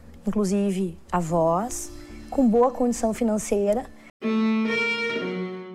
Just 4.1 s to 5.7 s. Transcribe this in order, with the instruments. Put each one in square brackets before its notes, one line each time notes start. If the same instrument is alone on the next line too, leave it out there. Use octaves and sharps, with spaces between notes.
[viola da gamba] A3
A#4
F#3